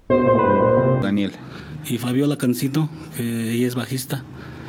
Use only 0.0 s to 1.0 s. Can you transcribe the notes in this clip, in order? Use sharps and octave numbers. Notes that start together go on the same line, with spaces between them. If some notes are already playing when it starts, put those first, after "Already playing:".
B2 C5
A#2 C5
A2
B4
G2
C5
A#2
C3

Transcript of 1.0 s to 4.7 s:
Daniel. Y Fabiola Cancito, que ella es bajista.